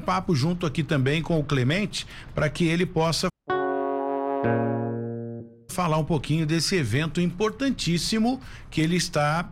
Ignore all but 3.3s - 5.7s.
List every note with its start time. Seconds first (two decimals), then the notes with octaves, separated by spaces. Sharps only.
3.50 C#3 F#4
4.44 A#2